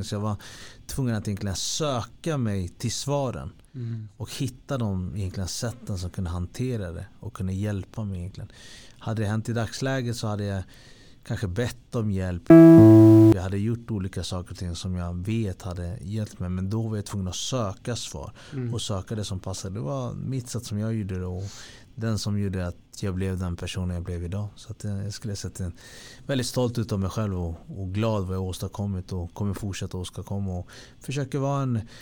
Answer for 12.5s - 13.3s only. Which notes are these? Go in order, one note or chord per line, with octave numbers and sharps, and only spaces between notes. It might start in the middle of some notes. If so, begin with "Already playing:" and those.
Already playing: E3 E4
A2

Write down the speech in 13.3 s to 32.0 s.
Jag hade gjort olika saker och ting som jag vet hade hjälpt mig. Men då var jag tvungen att söka svar. Mm. Och söka det som passade. Det var mitt sätt som jag gjorde det. Och den som gjorde att jag blev den personen jag blev idag. Så att eh, jag skulle säga att jag är väldigt stolt utav mig själv och, och glad vad jag åstadkommit och kommer fortsätta åstadkomma. Och försöker vara en